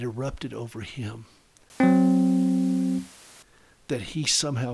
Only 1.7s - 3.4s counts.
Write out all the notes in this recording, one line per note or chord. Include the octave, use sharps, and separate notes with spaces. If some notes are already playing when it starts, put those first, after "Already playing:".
F#3 C4